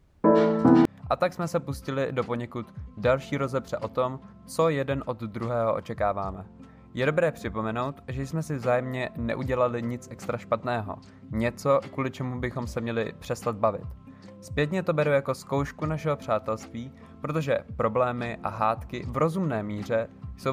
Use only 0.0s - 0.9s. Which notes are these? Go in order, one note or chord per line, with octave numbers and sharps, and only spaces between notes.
E3 A3 E4 A4 D5
C3 E3 B3